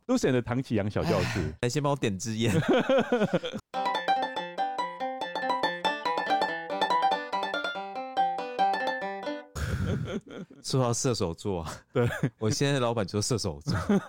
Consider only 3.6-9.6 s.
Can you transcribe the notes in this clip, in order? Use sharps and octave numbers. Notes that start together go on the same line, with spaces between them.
G3 C4
B5
F3 A5
G5
C4
A5
F3 A5
B3 D4 G5
F3 B5
C4
F3 A5
A5
C4
B5
F3 A5
A3 D4 A5
E3 B5
A5
A3 D4 G5
A5
E3
G3 D4
A5
E3 B5
G5
B3 D4 A5
G3 B5
A5
D4 F5
F5
G3
C4
F3 G5
B3 D4
G3 G5
A5
C4
A5
G3
B3 D4